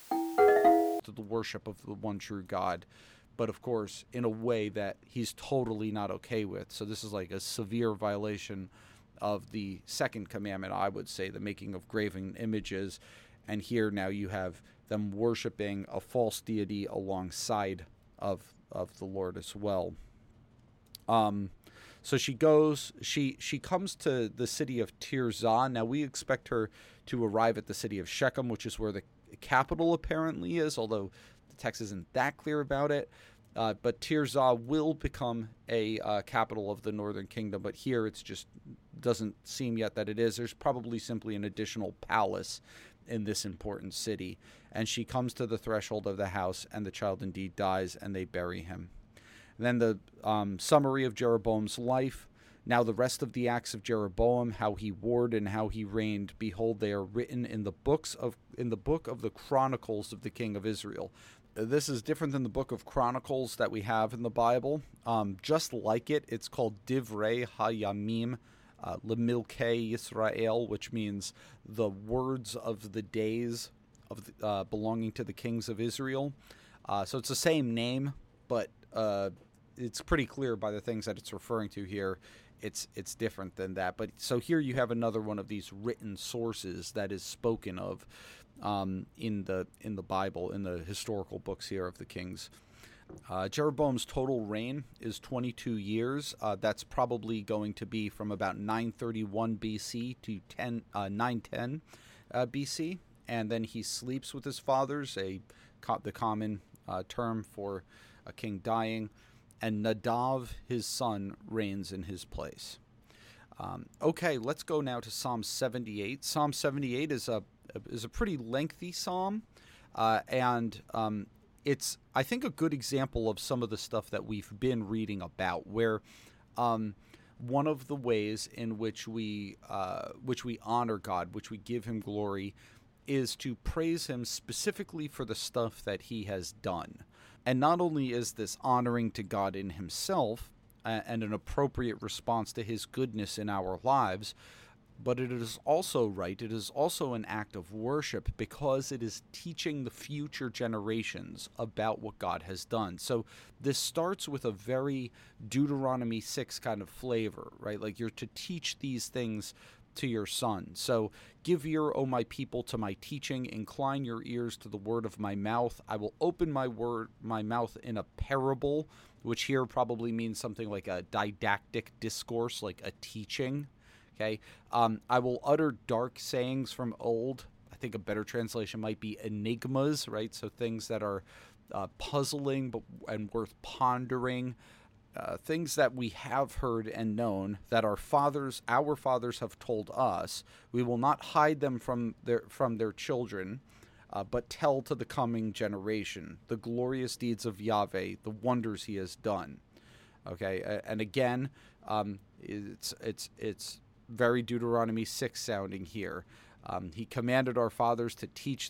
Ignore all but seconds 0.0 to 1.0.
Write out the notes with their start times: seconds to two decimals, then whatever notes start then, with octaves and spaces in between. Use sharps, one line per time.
0.11 E4 G5
0.38 G#4 B4 F#5
0.48 D#5
0.56 E5
0.64 E4 F5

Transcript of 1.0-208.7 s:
to the worship of the one true God, but of course in a way that he's totally not okay with. So this is like a severe violation of the second commandment, I would say, the making of graven images. And here now you have them worshiping a false deity alongside of of the Lord as well. Um, so she goes. She she comes to the city of Tirzah. Now we expect her to arrive at the city of Shechem, which is where the capital apparently is, although the text isn't that clear about it. Uh, but Tirzah will become a uh, capital of the northern kingdom, but here it's just doesn't seem yet that it is. There's probably simply an additional palace in this important city. And she comes to the threshold of the house, and the child indeed dies, and they bury him. Then the um, summary of Jeroboam's life. Now the rest of the acts of Jeroboam, how he warred and how he reigned, behold, they are written in the books of in the book of the chronicles of the king of Israel. This is different than the book of Chronicles that we have in the Bible. Um, just like it, it's called Divrei Hayamim uh, Lemilkei Yisrael, which means the words of the days of the, uh, belonging to the kings of Israel. Uh, so it's the same name, but uh, it's pretty clear by the things that it's referring to here. It's it's different than that. But so here you have another one of these written sources that is spoken of um, in the in the Bible in the historical books here of the kings. Uh, Jeroboam's total reign is 22 years. Uh, that's probably going to be from about 931 BC to 10, uh, 910 uh, BC. And then he sleeps with his fathers, a the common uh, term for a king dying. And Nadav, his son, reigns in his place. Um, okay, let's go now to Psalm 78. Psalm 78 is a is a pretty lengthy psalm, uh, and um, it's I think a good example of some of the stuff that we've been reading about, where um, one of the ways in which we uh, which we honor God, which we give Him glory, is to praise Him specifically for the stuff that He has done. And not only is this honoring to God in Himself and an appropriate response to His goodness in our lives, but it is also right, it is also an act of worship because it is teaching the future generations about what God has done. So this starts with a very Deuteronomy 6 kind of flavor, right? Like you're to teach these things to your son. So give ear, O my people, to my teaching, incline your ears to the word of my mouth. I will open my word my mouth in a parable, which here probably means something like a didactic discourse, like a teaching Okay. Um, I will utter dark sayings from old. I think a better translation might be enigmas, right? So things that are uh, puzzling but and worth pondering. Uh, things that we have heard and known that our fathers, our fathers, have told us. We will not hide them from their from their children, uh, but tell to the coming generation the glorious deeds of Yahweh, the wonders He has done. Okay, and again, um, it's it's it's very Deuteronomy 6 sounding here. Um, he commanded our fathers to teach